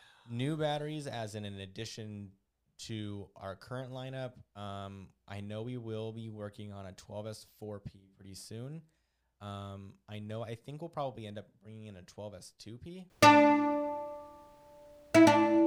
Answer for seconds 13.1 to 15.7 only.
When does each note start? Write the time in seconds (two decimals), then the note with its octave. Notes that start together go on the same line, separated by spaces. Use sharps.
13.23 D4
15.14 E4
15.27 D4